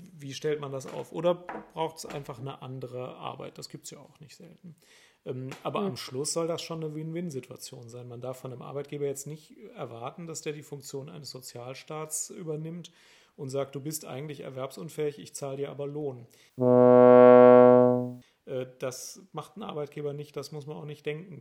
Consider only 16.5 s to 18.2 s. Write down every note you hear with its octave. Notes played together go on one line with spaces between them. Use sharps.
B2